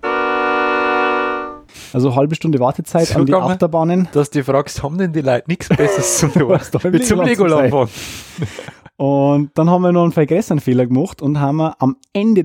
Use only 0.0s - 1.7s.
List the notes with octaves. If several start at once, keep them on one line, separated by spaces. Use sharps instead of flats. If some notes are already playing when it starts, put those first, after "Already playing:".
B3 D4 F#4 A#4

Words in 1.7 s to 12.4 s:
Also halbe Stunde Wartezeit an die Zugang? Achterbahnen. Dass du fragst, haben denn die Leute nichts Besseres zum tun? Wie zum Legoland zu fahren. Und dann haben wir noch einen viel größeren Fehler gemacht und haben wir am Ende